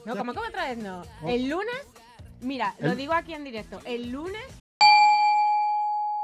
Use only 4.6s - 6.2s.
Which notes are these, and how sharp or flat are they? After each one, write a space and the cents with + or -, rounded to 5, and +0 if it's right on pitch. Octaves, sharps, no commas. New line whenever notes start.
G#5 +15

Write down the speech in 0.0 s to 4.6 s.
No, como que otra vez no. Oh. El lunes, mira, lo digo aquí en directo. El lunes,